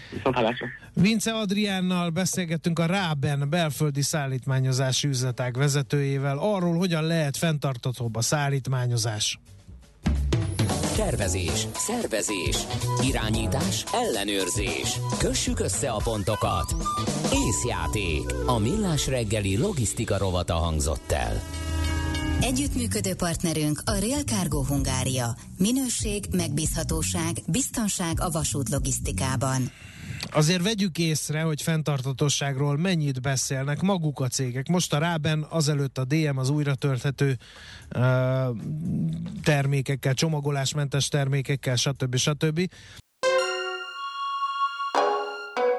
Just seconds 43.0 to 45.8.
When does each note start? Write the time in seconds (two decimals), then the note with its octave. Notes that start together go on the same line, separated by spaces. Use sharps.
43.23 F#4 C5
43.38 F6
43.95 C#6
44.95 G#4 D5 G#5
45.57 B3 C#5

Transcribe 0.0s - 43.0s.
Vince Adriánnal beszélgettünk a Ráben belföldi szállítmányozási üzletág vezetőjével arról, hogyan lehet fenntartatóbb a szállítmányozás. Tervezés, szervezés, irányítás, ellenőrzés. Kössük össze a pontokat. Észjáték. A millás reggeli logisztika rovata hangzott el. Együttműködő partnerünk a Real Cargo Hungária. Minőség, megbízhatóság, biztonság a vasút logisztikában. Azért vegyük észre, hogy fenntartatosságról mennyit beszélnek maguk a cégek. Most a Ráben, azelőtt a DM az újra törthető uh, termékekkel, csomagolásmentes termékekkel, stb. stb.